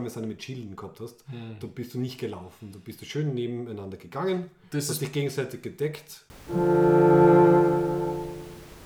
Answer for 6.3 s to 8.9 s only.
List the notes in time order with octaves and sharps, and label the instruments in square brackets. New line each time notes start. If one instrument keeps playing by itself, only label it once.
[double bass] D3 F3